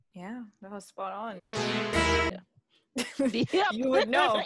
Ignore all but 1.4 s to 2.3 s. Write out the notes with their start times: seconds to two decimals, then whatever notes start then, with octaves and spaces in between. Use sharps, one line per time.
1.53 B2 G#3 A3
1.93 D#2 G#3 E4 A#4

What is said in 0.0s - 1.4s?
Yeah. That was spot on.